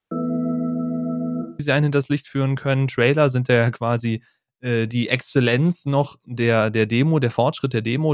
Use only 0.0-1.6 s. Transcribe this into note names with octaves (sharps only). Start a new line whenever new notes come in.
E3 A3 B3 E4 E5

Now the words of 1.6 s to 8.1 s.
sie einen hinters Licht führen können. Trailer sind ja quasi äh, die Exzellenz noch der, der Demo, der Fortschritt der Demo,